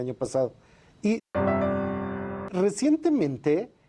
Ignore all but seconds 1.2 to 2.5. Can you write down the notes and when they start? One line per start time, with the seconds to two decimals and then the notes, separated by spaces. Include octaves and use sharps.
1.35 G1 F2 C3 G3 D5
1.47 E5
1.61 D5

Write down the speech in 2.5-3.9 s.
recientemente